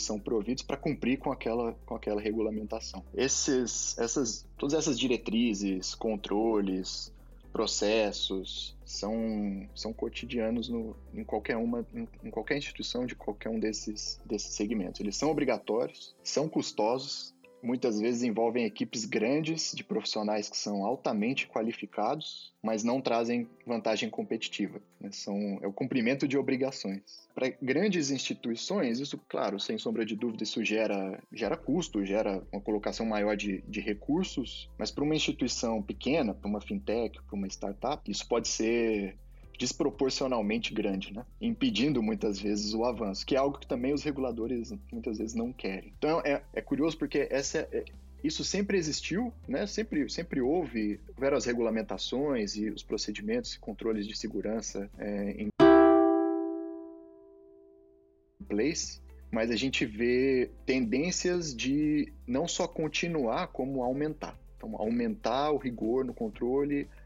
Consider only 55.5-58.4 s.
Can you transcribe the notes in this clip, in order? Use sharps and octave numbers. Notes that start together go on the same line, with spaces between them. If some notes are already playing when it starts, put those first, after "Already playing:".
E4 G4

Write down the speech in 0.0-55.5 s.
são providos para cumprir com aquela, com aquela regulamentação implementação. Esses, essas, todas essas diretrizes, controles, processos são, são cotidianos no, em qualquer uma em, em, qualquer instituição de qualquer um desses, desses segmentos. Eles são obrigatórios, são custosos muitas vezes envolvem equipes grandes de profissionais que são altamente qualificados, mas não trazem vantagem competitiva. Né? São, é o cumprimento de obrigações. Para grandes instituições, isso, claro, sem sombra de dúvida, isso gera, gera custo, gera uma colocação maior de, de recursos, mas para uma instituição pequena, para uma fintech, para uma startup, isso pode ser desproporcionalmente grande, né? impedindo muitas vezes o avanço, que é algo que também os reguladores muitas vezes não querem. Então é, é curioso porque essa é, isso sempre existiu, né? Sempre, sempre houve, houveram as regulamentações e os procedimentos e controles de segurança é, em